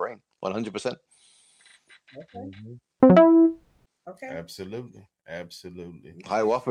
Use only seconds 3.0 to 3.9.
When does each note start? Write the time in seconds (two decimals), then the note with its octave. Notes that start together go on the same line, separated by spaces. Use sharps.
3.03 C4
3.10 F#3
3.16 E4